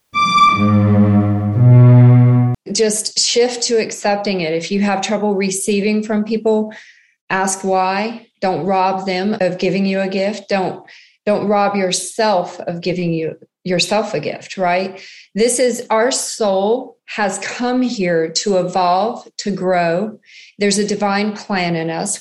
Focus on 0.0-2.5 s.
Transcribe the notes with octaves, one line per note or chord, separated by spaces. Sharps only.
D6
G#2
B2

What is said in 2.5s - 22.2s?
just shift to accepting it. If you have trouble receiving from people, ask why. Don't rob them of giving you a gift. Don't don't rob yourself of giving you yourself a gift, right? This is our soul has come here to evolve, to grow. There's a divine plan in us.